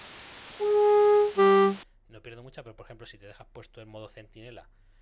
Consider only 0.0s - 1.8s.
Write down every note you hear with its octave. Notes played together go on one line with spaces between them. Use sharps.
G#4
G3 G4